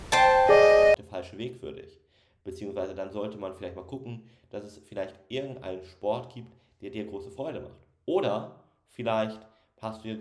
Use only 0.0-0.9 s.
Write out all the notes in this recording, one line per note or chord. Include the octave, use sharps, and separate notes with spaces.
C5 G5 A5
G#4 D5 D#5